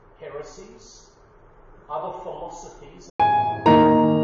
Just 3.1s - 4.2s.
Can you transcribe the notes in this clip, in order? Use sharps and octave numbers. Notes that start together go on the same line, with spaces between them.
G#5
D#3 A#3 D#4 A#5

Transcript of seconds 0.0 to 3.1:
heresies, other philosophies